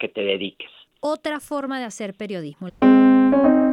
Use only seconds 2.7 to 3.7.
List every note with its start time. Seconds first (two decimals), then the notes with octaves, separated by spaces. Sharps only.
2.82 G#3 C4
3.32 C#4
3.44 C4 D#4